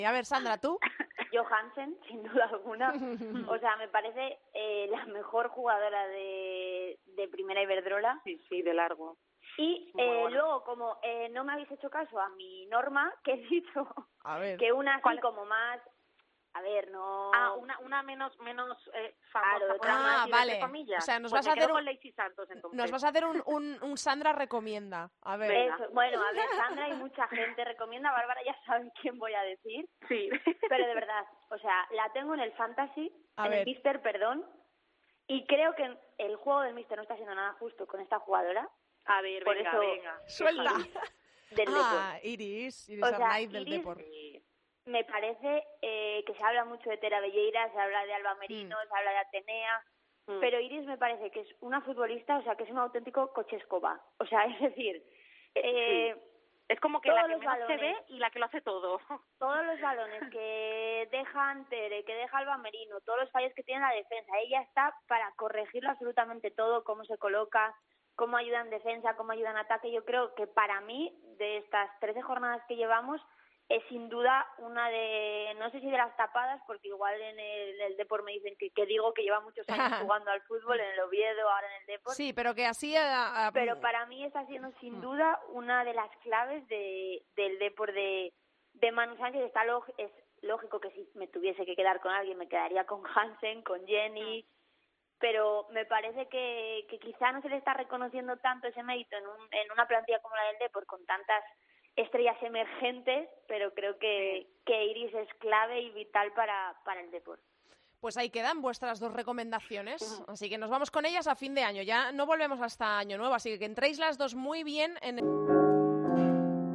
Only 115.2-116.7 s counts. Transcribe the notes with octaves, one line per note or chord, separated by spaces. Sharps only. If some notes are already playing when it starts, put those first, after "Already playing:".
Already playing: D#3 G#3 C#4 F#4
D#3 G#3 C#4 F#4
F3 C4 F#4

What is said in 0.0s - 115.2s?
A ver, Sandra, ¿tú? Yo Hansen, sin duda alguna. O sea, me parece eh, la mejor jugadora de, de primera Iberdrola. Sí, sí, de largo. Y eh, bueno. luego, como eh, no me habéis hecho caso a mi norma, que he dicho A ver. que una así ¿Cuál? como más... A ver, no... Ah, una, una menos menos eh, famosa, Claro, por ah, vale. comillas. O sea, nos Pues vas a hacer un- con Lacey Santos, entonces. Nos vas a hacer un, un, un Sandra recomienda. A ver. Eso, bueno, a ver, Sandra y mucha gente recomienda, Bárbara ya saben quién voy a decir, Sí. pero de verdad, o sea, la tengo en el Fantasy, A en ver. el Mister, perdón, y creo que el juego del Mister no está haciendo nada justo con esta jugadora A ver, Por venga, eso- venga. Suelta. del Ah, Iris, Iris O sea, Arnaiz del Iris- Depor. Sí. Me parece eh, que se habla mucho de Tera Belleira, se habla de Alba Merino, se habla de Atenea, Mm. pero Iris me parece que es una futbolista, o sea, que es un auténtico coche escoba. O sea, es decir, eh, Es como que la que menos se ve y la que lo hace todo. todos los balones que deja Tere, que deja Alba Merino, todos los fallos que tiene la defensa, ella está para corregirlo absolutamente todo, cómo se coloca, cómo ayuda en defensa, cómo ayuda en ataque. Yo creo que para mí, de estas 13 jornadas que llevamos, es sin duda una de, no sé si de las tapadas, porque igual en el, el Depor me dicen que, que digo que lleva muchos años jugando al fútbol, en el Oviedo, ahora en el Depor. Sí, pero que así... a- a- Pero para mí está siendo sin duda una de las claves de, del Depor de, de Manu Sánchez. Está log- es lógico que si me tuviese que quedar con alguien me quedaría con Hansen, con Jenny, pero me parece que, que quizá no se le está reconociendo tanto ese mérito en, un, en una plantilla como la del Depor con tantas estrellas emergentes, pero creo que, que Iris es clave y vital para, para el Depor. Pues ahí quedan vuestras dos recomendaciones, así que nos vamos con ellas a fin de año. Ya no volvemos hasta año nuevo, así que que entréis las dos muy bien en